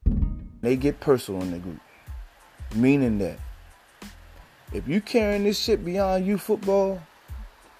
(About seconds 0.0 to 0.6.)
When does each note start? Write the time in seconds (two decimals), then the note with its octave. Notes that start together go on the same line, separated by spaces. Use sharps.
0.06 B3
0.11 F#3
0.17 A#3
0.22 D#4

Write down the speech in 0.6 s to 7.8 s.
they get personal in the group. Meaning that if you carrying this shit beyond you football,